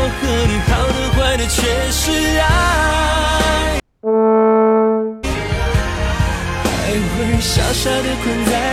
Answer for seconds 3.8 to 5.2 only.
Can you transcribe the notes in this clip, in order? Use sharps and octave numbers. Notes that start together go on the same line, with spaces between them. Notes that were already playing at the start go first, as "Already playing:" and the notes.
A3